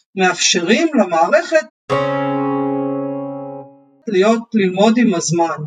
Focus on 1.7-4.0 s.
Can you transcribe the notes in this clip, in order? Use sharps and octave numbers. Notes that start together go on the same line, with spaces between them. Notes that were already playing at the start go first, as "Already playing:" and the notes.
C#3 C4 C#4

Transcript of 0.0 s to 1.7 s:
מאפשרים למערכת